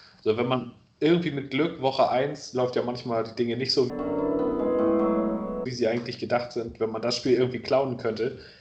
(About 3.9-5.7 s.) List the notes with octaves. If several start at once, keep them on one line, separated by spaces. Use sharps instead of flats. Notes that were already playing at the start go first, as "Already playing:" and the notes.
Already playing: D3 F#3 B3
F#2
E4
B3
G#3
A2
F#3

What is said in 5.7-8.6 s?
wie sie eigentlich gedacht sind, wenn man das Spiel irgendwie klauen könnte,